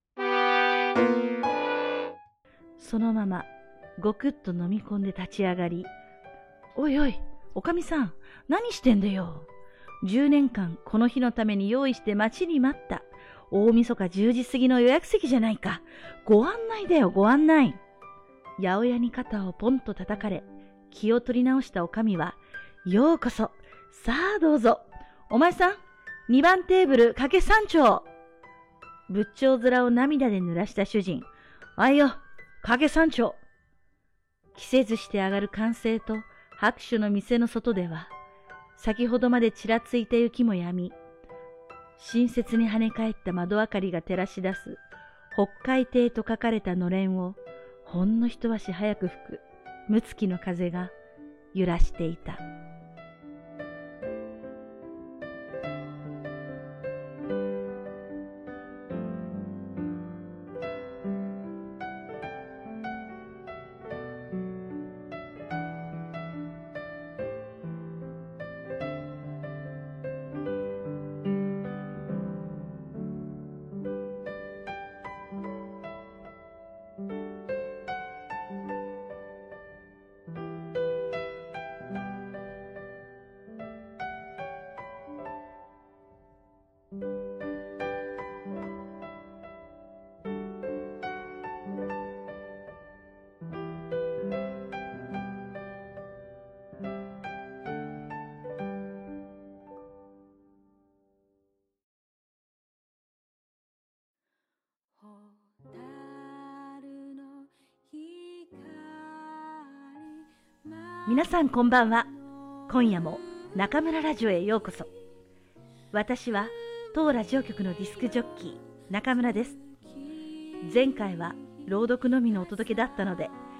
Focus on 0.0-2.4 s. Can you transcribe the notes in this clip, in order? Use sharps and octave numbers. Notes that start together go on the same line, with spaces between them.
B3 G4
A#3 B3 F4
F2 D4 B4 G#5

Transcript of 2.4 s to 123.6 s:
そのままごくっと飲み込んで立ち上がり、おいおい、おかみさん、何してんだよ。10年間この日のために用意して待ちに待った。大晦日10時過ぎの予約席じゃないか。ご案内だよ、ご案内。八百屋に肩をポンと叩かれ、気を取り直したおかみは、ようこそ。さあどうぞ。お前さん、2番テーブル掛け三丁。仏頂面を涙で濡らした主人。あいよ、掛け三丁。着せずして上がる歓声と拍手の店の外では、先ほどまでちらついた雪もやみ、親切に跳ね返った窓明かりが照らし出す、北海亭と書かれたのれんを、ほんの一足早く吹く、むつきの風が揺らしていた。皆さんこんばんは。今夜も中村ラジオへようこそ。私は当ラジオ局のディスクジョッキー中村です。前回は朗読のみのお届けだったので、